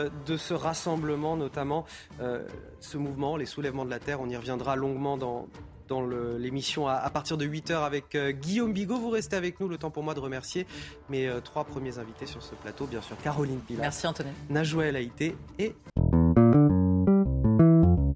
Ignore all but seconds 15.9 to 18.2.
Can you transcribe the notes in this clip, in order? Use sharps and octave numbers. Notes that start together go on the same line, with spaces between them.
E1
E2
A#2
D3
F#2
G3
C2
A2
E3
F2
C#2